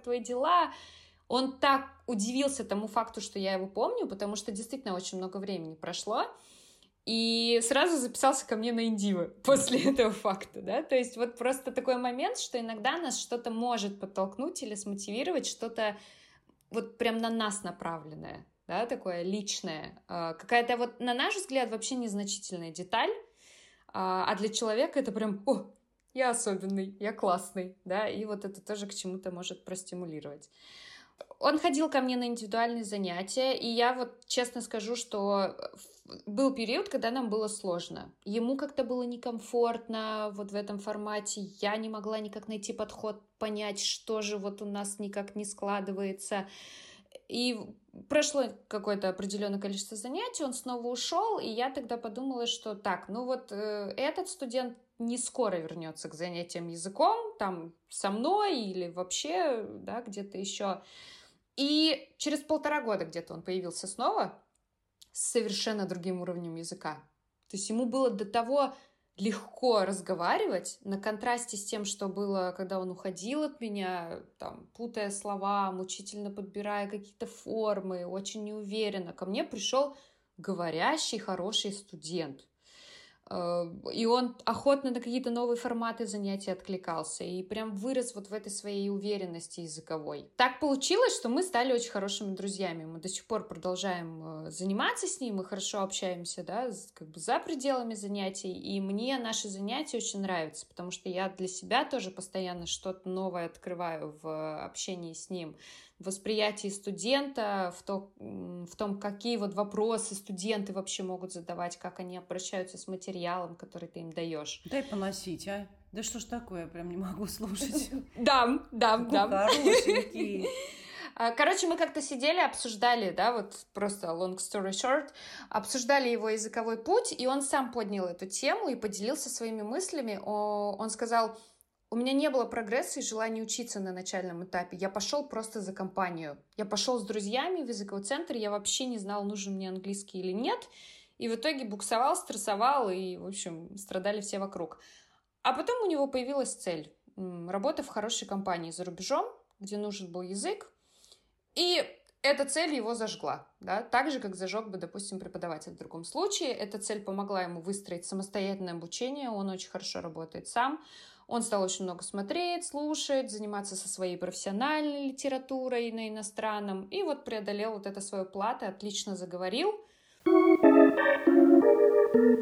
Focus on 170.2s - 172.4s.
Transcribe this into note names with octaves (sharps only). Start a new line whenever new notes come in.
E4 F#4 C#6
C#4 E4 G#4 D#5 E5 A5
C#5 D5 G5 A5 A#5
C#4 E4 F4
G#4 A#4 D5
B3 A4 A#4